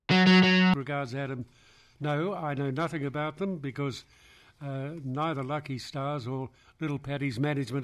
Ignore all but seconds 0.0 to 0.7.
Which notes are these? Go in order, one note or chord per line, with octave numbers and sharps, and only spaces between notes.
F#3
F#3
F#3